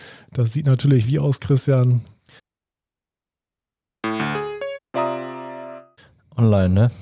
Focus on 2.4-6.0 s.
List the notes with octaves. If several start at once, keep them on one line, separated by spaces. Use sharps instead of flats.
A2
D2
G#4
C#5
C3 F4 D5 E5 A#5 D#6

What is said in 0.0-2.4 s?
Das sieht natürlich wie aus, Christian.